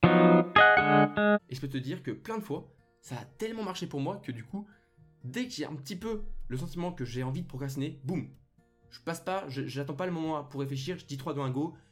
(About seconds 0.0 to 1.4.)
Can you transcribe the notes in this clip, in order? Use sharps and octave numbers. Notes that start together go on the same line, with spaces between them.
F3 F#3 B3 D#4
G#4 D#5 F#5
D3 G#3 G#4 F#5
G#3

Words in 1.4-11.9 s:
Et je peux te dire que plein de fois, ça a tellement marché pour moi que du coup, dès que j'ai un petit peu le sentiment que j'ai envie de procrastiner, boum, je passe pas, j'attends pas le moment pour réfléchir, je dis 3, 2, 1, go,